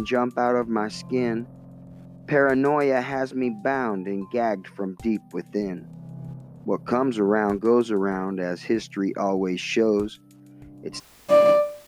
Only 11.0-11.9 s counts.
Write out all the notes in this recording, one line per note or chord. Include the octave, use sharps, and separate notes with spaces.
D5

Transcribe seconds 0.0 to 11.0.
jump out of my skin, paranoia has me bound and gagged from deep within. What comes around goes around, as history always shows. It's